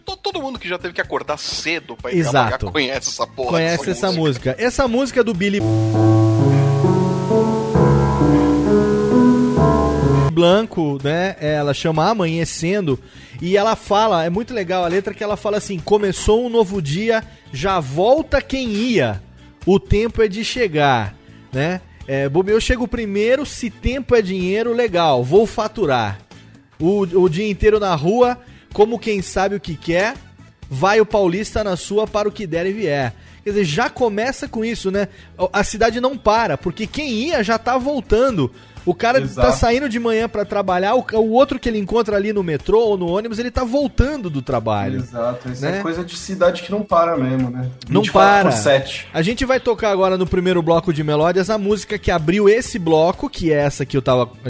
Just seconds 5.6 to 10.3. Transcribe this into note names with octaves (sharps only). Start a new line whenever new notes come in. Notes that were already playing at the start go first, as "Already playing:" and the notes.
Already playing: A2
A2
C#3
F#3
A3
C#2
D3
G#3
B3
D2
C#3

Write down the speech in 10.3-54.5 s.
Blanco, né? Ela chama Amanhecendo. E ela fala, é muito legal a letra que ela fala assim: começou um novo dia, já volta quem ia. O tempo é de chegar, né? É, Bobe, eu chego primeiro, se tempo é dinheiro, legal, vou faturar. O, o dia inteiro na rua, como quem sabe o que quer, vai o paulista na sua para o que der e vier. Quer dizer, já começa com isso, né? A cidade não para, porque quem ia já tá voltando. O cara Exato. tá saindo de manhã para trabalhar, o, o outro que ele encontra ali no metrô ou no ônibus, ele tá voltando do trabalho. Exato, isso Né? é coisa de cidade que não para mesmo, né? Não 24 para. por 7. A gente vai tocar agora no primeiro bloco de melódias a música que abriu esse bloco, que é essa que eu tava, a